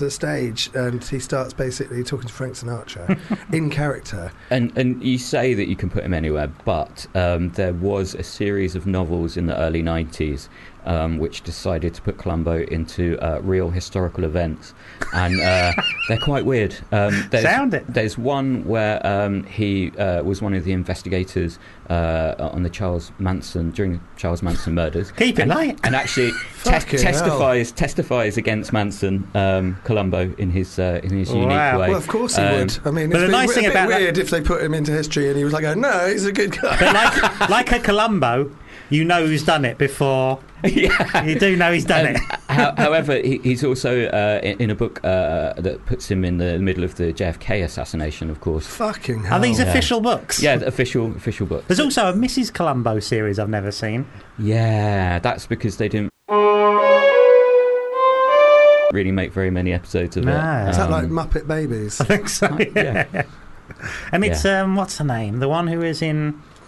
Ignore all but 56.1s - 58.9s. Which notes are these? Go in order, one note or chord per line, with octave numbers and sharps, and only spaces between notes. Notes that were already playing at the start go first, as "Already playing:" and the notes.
G#3
C#5
B4
C5
D5